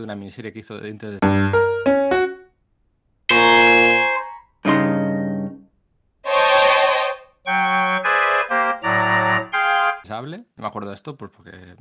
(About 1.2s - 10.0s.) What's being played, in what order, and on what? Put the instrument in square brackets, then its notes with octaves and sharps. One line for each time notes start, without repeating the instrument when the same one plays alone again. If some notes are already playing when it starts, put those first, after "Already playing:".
[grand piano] G2
A#4
C#4
F#4
[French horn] A#2 [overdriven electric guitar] C5 [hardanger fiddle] G#5 [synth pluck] A#5 B5 C#6
[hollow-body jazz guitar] G2 C#3 D#4 C6
[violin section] C5 C#5 D#5 G5 A5
[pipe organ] F#3 G5 C#6
G#4 B4 C5 D5 E5 G#5
A#3 G4 C5
A2 F#3 D5 A#5
G#4 F5 G5 C6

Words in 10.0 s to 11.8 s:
Sable. me acuerdo de esto pues porque